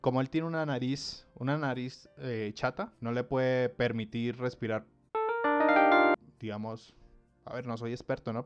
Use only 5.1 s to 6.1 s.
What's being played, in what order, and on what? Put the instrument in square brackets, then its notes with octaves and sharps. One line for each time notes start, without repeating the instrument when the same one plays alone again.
[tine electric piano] A4
A#4
D4 D5
D#4 D#5
F5
G4 G5
F4 F5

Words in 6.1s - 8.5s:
digamos, a ver, no soy experto, ¿no?